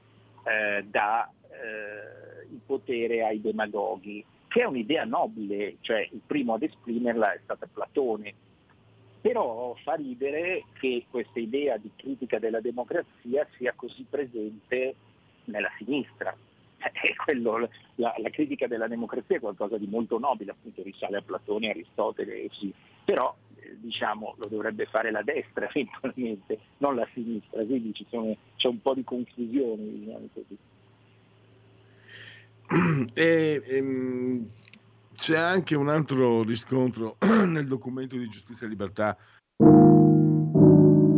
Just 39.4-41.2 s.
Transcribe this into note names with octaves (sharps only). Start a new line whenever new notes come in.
G#2 D#3 A#3 F4
G#1 G#2 F#3 D4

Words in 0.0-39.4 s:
eh, dà eh, il potere ai demagoghi, che è un'idea nobile, cioè il primo ad esprimerla è stato Platone, però fa ridere che questa idea di critica della democrazia sia così presente nella sinistra quello, la, la, critica della democrazia è qualcosa di molto nobile, appunto risale a Platone, Aristotele, sì. però eh, diciamo, lo dovrebbe fare la destra eventualmente, non la sinistra, quindi sono, c'è un po' di confusione. Diciamo. E, ehm, c'è anche un altro riscontro nel documento di giustizia e libertà